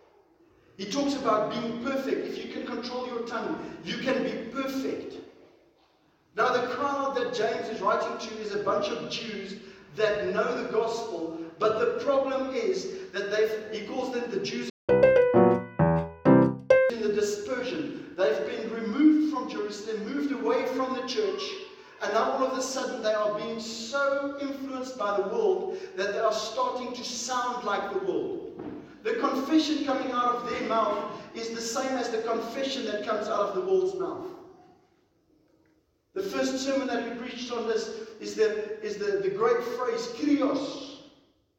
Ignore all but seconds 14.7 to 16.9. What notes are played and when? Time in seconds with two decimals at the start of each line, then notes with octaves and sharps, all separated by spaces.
14.89 C2 B4
15.03 C5
15.16 B4
15.34 A#2 F#3 B3
15.79 E2
16.25 C3 E3 G3 C4
16.70 C5